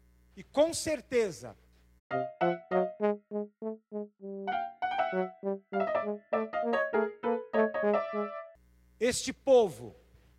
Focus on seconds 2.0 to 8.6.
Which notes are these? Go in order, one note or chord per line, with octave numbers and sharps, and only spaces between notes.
C3 D#5 F5
F3 E5 F#5
F#3 D#5 F5
G#3
G#3
A3
G#3
G3
F#5
F5 G5
F#5
G5
E5 F#5
F#3
G3
G3 F5
E5
D#5
D5 E5
G#3
A3 D5 E5
D#5 F5
A#3
C#5 D#5
A3 G#4 A#4
A#3 A4 B4
A3 C#5 D#5
C#5 D#5
G#3
D5 E5
G#3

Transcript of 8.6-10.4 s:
este povo